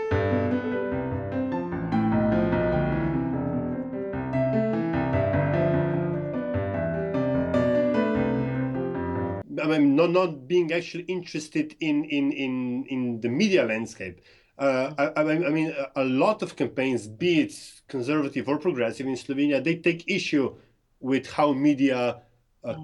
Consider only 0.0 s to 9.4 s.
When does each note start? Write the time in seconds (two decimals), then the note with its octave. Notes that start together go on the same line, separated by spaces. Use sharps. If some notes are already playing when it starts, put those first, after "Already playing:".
Already playing: A4
0.11 G2
0.31 B2
0.51 B3
0.64 A4
0.71 G3 B4
0.91 C2
1.11 G2
1.32 C4
1.52 F3 A5
1.72 A1
1.92 A2 G5
2.12 B1
2.32 F3
2.52 B1
2.72 D2 G5
2.92 E3
3.13 C3
3.33 E1
3.53 B2
3.72 C4
3.93 G3
4.13 C2
4.33 C3 E5
4.53 A3
4.73 E3
4.93 C2
5.13 G2 E5
5.33 G1
5.53 F3 E5
5.74 G1
5.94 F3
6.14 D4
6.33 B3 D5
6.54 G2
6.74 E2 E5
6.94 G3
7.14 C3 D5
7.34 F1
7.54 B2 D5
7.75 D4
7.94 A3 B4
8.15 C2
8.34 C3
8.54 C4
8.74 F3 G4
8.95 F2
9.15 G2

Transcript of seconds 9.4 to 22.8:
I mean, not not being actually interested in in in in the media landscape. Uh, I, I, mean, a lot of campaigns, be it conservative or progressive in Slovenia, they take issue with how media uh, mm.